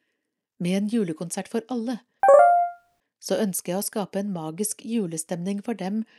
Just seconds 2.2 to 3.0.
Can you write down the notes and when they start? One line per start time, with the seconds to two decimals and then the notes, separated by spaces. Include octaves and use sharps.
2.23 G5
2.28 C#5
2.34 D5
2.39 F5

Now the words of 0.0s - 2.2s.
Med en julekonsert for alle